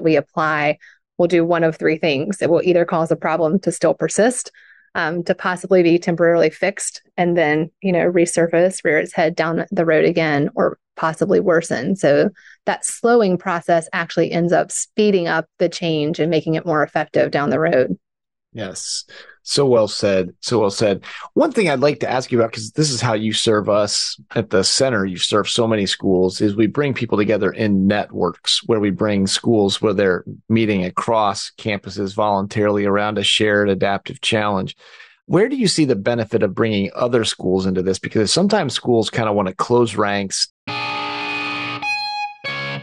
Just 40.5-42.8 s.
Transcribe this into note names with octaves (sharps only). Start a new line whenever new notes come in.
D4 G#4
G#5
C#2 C#5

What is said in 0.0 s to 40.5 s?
we apply will do one of three things. It will either cause a problem to still persist, um, to possibly be temporarily fixed, and then you know resurface, rear its head down the road again, or possibly worsen. So that slowing process actually ends up speeding up the change and making it more effective down the road. Yes. So well said. So well said. One thing I'd like to ask you about, because this is how you serve us at the center, you serve so many schools, is we bring people together in networks where we bring schools where they're meeting across campuses voluntarily around a shared adaptive challenge. Where do you see the benefit of bringing other schools into this? Because sometimes schools kind of want to close ranks.